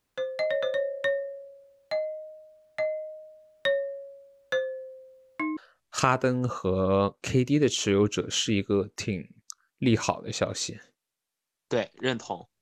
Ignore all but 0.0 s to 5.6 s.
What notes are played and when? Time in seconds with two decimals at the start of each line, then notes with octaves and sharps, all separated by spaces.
0.18 C5
0.39 D#5
0.51 C#5
0.62 C5
0.74 C#5
1.04 C#5
1.91 D#5
2.78 D#5
3.65 C#5
4.52 C5
5.40 D#4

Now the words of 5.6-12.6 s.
哈登和 KD 的持有者是一个挺 利好的消息。对，认同。